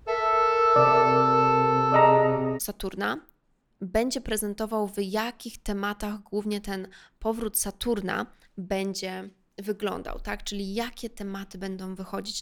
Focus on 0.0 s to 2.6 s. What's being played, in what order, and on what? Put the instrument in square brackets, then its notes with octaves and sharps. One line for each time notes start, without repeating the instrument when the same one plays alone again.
[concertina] A4 [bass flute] A#4 [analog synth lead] E5
[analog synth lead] C3 [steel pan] D5
[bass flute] G#4 [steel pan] D5 D#5 A#5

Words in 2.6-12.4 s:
Saturna, będzie prezentował w jakich tematach głównie ten powrót Saturna będzie wyglądał, tak? Czyli jakie tematy będą wychodzić